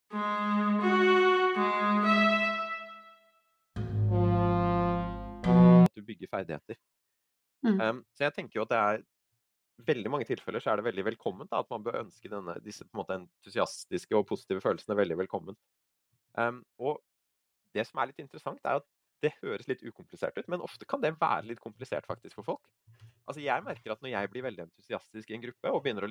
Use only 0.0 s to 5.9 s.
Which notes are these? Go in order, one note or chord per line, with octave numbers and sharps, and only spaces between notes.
G#3
F#4
G#3
E5
G#1
F3
B2 F3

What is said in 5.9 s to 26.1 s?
At du bygger ferdigheter. Mm. Um, så jeg tenker jo at det er veldig mange tilfeller så er det veldig velkomment da, at man bør ønske denne, disse på en måte entusiastiske og positive følelsene veldig velkommen. Um, og det som er litt interessant, er at det høres litt ukomplisert ut, men ofte kan det være litt komplisert faktisk for folk. Altså Jeg merker at når jeg blir veldig entusiastisk i en gruppe og begynner å